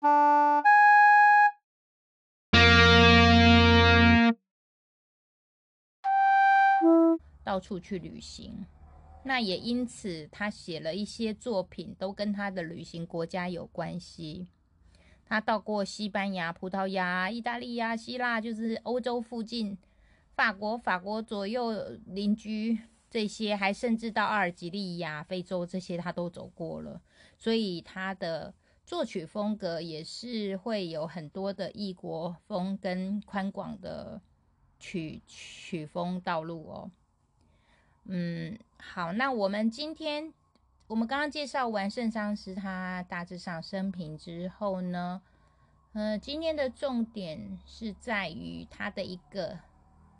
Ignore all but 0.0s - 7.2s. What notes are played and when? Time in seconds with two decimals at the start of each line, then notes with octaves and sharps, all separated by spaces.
0.03 D4
0.65 G#5
2.54 F2 A#3
6.06 G5
6.82 E4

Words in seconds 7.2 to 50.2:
到处去旅行。那也因此，他写了一些作品，都跟他的旅行国家有关系。他到过西班牙、葡萄牙、意大利呀、希腊，就是欧洲附近，法国、法国左右邻居这些，还甚至到阿尔及利亚、非洲这些，他都走过了。所以他的作曲风格也是会有很多的异国风跟宽广的曲曲风道路哦。嗯，好，那我们今天。我们刚刚介绍完圣桑斯他大致上生平之后呢，呃，今天的重点是在于他的一个